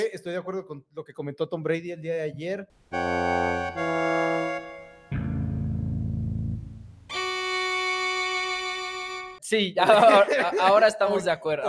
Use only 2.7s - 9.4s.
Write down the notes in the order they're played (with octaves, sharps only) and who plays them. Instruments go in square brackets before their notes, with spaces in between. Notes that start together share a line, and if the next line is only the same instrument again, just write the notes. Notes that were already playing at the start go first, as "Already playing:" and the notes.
[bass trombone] F2 [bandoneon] C#5 F#5 G5
[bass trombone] E3 [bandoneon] C#5 F5
[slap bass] A1 F2 C#3
[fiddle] F#4 D6